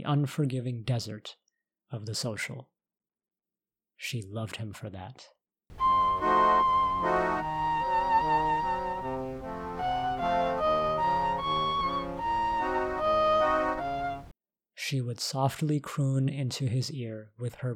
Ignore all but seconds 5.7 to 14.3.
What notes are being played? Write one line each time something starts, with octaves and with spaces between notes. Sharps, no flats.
F#2 C6
F3 A3 D#4 F#4 C6
F#2
F3 A3 D#4 F#4
D#3 A#5
F#3 C4
D#3
F#3 C4
C3
F3 A3 C4
C3 F#5
F3 A3 C4 F5
D#2 D#5
C#3 F3 A#5
D#2 C#6
C#3 F3
A2 A#5
F#3 C4 D#4 F#4
A2 D#5
F#3 C4 D#4 F#4
C#3 F5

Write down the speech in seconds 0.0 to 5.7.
unforgiving desert of the social. She loved him for that.